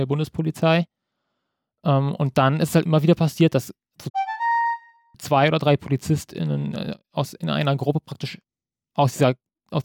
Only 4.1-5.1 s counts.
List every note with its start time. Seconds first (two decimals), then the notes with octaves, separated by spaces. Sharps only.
4.14 G5
4.26 A5
4.38 A#5